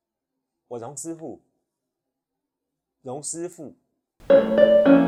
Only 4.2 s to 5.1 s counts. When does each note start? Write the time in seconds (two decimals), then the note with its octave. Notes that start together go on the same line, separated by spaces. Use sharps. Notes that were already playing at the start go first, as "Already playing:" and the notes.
4.30 A3 C#4 E4 C#5
4.58 D5
4.85 F3 A#3 C#4 E4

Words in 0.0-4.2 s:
我荣师傅，荣师傅，